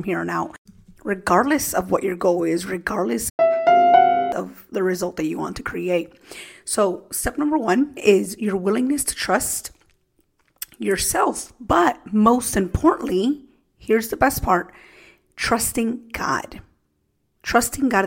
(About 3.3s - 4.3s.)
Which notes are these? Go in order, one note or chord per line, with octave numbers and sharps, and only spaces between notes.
E5
F5
F#5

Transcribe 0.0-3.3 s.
here on out, regardless of what your goal is, regardless